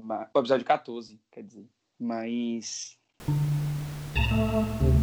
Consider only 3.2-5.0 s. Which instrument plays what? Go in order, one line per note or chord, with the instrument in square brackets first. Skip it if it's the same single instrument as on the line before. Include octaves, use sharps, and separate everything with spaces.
[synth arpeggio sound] D3
[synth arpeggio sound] C2 A2 [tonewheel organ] A5 A#5
[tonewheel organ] A3
D2 C3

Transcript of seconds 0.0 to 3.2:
O episódio 14, quer dizer. Mas,